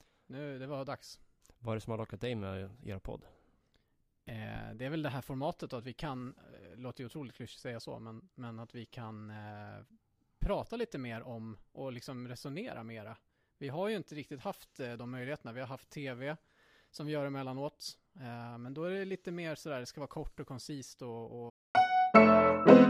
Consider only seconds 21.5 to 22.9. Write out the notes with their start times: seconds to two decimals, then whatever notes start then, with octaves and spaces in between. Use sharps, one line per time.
21.75 F#5
22.14 F1 A3 C#5 E5 E6 C#7
22.65 E3 G#3 B3 C4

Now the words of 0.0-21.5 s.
Nu, det var dags. Vad är det som har lockat dig med att göra podd? Eh, det är väl det här formatet att vi kan, eh, låter ju otroligt klyschigt säga så, men, men att vi kan eh, prata lite mer om och liksom resonera mera. Vi har ju inte riktigt haft eh, de möjligheterna. Vi har haft tv som vi gör emellanåt. Eh, men då är det lite mer sådär, det ska vara kort och koncist och,